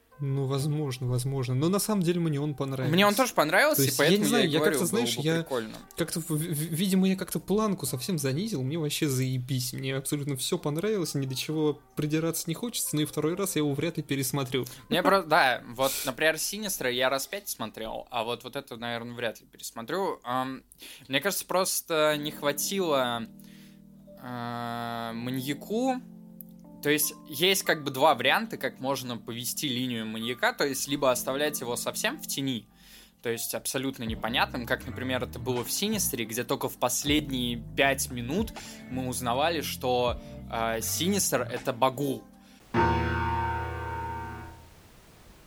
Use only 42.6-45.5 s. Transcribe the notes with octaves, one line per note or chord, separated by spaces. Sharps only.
E2 A#2